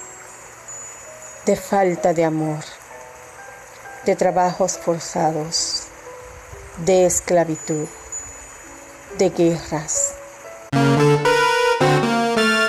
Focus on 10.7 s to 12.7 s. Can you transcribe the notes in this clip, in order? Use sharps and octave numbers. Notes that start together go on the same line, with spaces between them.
C#3 A#3
D3 A4
A#4 B4
D3 C4 F#4
A#3
A3 F6 A6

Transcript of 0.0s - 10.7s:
de falta de amor, de trabajos forzados, de esclavitud de guerras,